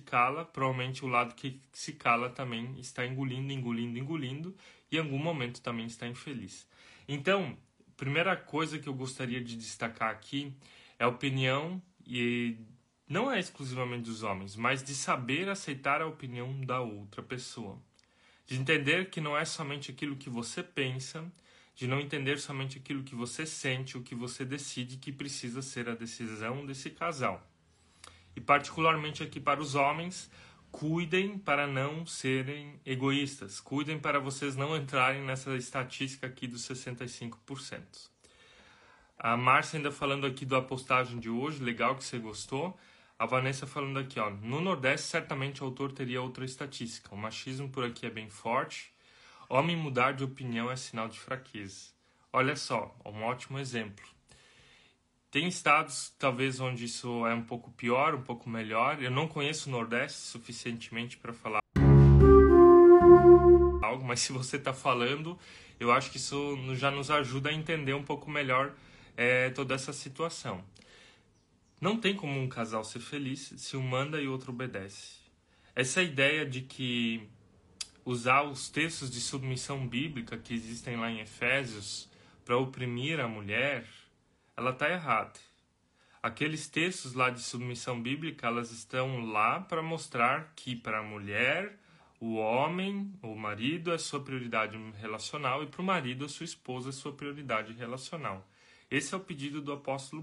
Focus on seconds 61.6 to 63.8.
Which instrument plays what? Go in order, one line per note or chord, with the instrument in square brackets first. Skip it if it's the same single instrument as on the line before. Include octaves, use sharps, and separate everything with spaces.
[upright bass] C#2
[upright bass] C#4 [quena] G4
[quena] F4
[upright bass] C#2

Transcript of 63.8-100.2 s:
algo, mas se você está falando, eu acho que isso já nos ajuda a entender um pouco melhor é, toda essa situação. Não tem como um casal ser feliz se um manda e o outro obedece. Essa ideia de que usar os textos de submissão bíblica que existem lá em Efésios para oprimir a mulher, ela está errada. Aqueles textos lá de submissão bíblica, elas estão lá para mostrar que para a mulher, o homem, o marido é sua prioridade relacional e para o marido, a sua esposa é sua prioridade relacional. Esse é o pedido do apóstolo